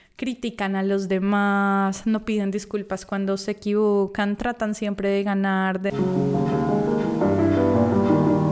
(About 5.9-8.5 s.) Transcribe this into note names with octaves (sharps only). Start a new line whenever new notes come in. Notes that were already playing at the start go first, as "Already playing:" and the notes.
Already playing: C#2
F#3
C#3
D#2
D#2
G#3
A#3
E3
G2
E4
B3
A#2
G3
D#3
D#3